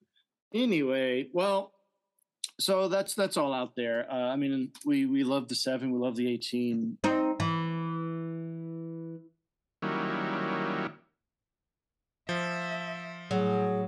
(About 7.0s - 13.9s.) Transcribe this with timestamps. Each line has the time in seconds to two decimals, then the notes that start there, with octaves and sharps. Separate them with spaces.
7.04 C4 D#4
7.40 E3
9.82 D#3 F#3 G3 A#3 C#4 E4
12.29 F3 E5
13.31 A2 F#3 G#4